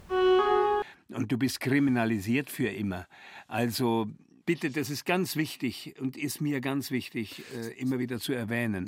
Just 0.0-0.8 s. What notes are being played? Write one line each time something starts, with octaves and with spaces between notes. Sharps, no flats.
F#4
G#4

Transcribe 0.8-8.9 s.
und du bist kriminalisiert für immer. Also bitte, das ist ganz wichtig und ist mir ganz wichtig, äh, immer wieder zu erwähnen.